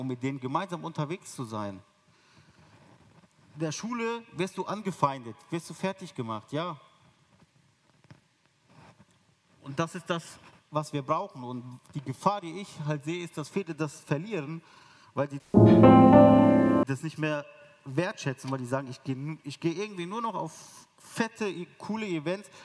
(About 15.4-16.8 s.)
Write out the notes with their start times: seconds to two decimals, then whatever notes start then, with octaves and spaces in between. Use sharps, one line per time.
15.54 A2 F3 G#3
15.83 C4
16.13 D4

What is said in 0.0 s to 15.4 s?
um mit denen gemeinsam unterwegs zu sein in der Schule wirst du angefeindet, wirst du fertig gemacht, ja. Und das ist das, was wir brauchen. Und die Gefahr, die ich halt sehe, ist, dass viele das verlieren, weil die